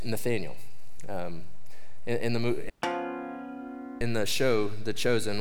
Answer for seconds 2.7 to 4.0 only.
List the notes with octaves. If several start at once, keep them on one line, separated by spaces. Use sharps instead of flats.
F3 B3 C#4 F4